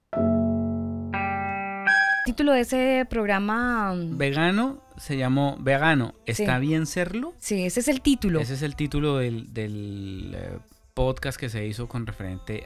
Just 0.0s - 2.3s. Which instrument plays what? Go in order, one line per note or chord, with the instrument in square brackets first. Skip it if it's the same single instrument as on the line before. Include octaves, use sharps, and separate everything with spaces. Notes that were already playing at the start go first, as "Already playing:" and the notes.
[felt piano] F#1 E5
[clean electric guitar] G3
[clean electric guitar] G5 [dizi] G#6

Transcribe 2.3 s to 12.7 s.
título de ese programa. Mm, vegano se llamó Vegano. ¿Está bien serlo? Sí, ese es el título. Ese es el título del, del eh, podcast que se hizo con referente